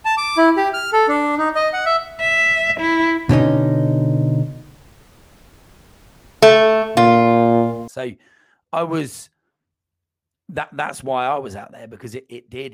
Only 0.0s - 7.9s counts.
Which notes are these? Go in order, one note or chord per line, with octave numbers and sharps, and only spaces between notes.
A5
D6
E4
G4
F6
A4
D4
D#4
D#5
F#5
E5
E5
E4
B2 D3 C#4 D#4
A3
A#2 F4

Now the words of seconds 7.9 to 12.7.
So I was that that's why I was out there because it, it did.